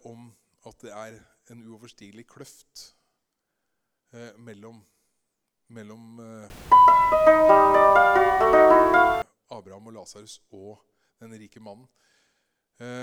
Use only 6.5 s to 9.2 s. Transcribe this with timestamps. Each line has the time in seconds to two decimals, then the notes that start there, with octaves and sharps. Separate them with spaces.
6.71 B5
6.88 E5
7.12 D#5
7.26 D#4
7.49 G3
7.74 D5
7.95 F5
8.15 F#4
8.40 A3
8.53 D#4
8.70 E4
8.94 F5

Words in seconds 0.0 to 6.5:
om at det er en uoverstigelig kløft uh, mellom, mellom